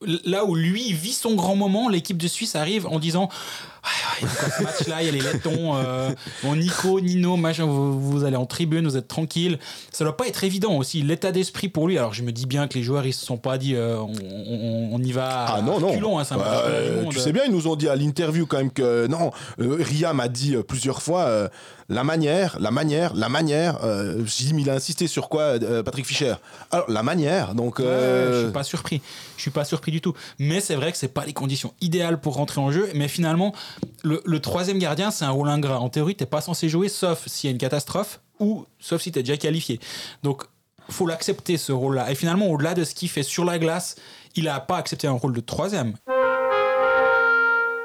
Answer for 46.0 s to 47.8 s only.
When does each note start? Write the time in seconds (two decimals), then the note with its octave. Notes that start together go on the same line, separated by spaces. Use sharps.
46.09 C4 C5
46.23 A#4
46.51 G#4
46.82 A#4
47.01 A#4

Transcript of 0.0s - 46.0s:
là où lui vit son grand moment, l'équipe de Suisse arrive en disant Ouais, ouais, quoi, ce match-là, il y a les Lettons, euh, bon, Nico, Nino, machin, vous, vous allez en tribune, vous êtes tranquille. Ça doit pas être évident aussi, l'état d'esprit pour lui. Alors je me dis bien que les joueurs, ils se sont pas dit euh, on, on- on y va Ah non, non. reculons, hein, Bah, euh, tu sais bien, ils nous ont dit à l'interview quand même que non, euh, Ria m'a dit plusieurs fois la manière, la manière, la manière. Euh, mais il a insisté sur quoi, euh, Patrick Fischer? Alors, la manière, donc. Euh, je suis pas surpris. Je suis pas surpris du tout. Mais c'est vrai que c'est pas les conditions idéales pour rentrer en jeu. Mais finalement, le, troisième gardien, c'est un rôle ingrat. En théorie, t'es pas censé jouer sauf s'il y a une catastrophe ou sauf si t'es déjà qualifié. Donc, faut l'accepter ce rôle-là. Et finalement, au-delà de ce qu'il fait sur la glace, il a pas accepté un rôle de troisième.